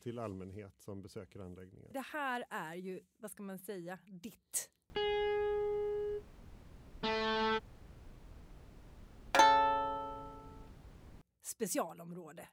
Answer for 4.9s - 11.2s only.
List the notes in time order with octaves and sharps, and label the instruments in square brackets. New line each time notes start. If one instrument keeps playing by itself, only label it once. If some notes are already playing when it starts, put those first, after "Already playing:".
[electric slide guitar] G#4
[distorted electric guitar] A3
[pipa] C#3 A4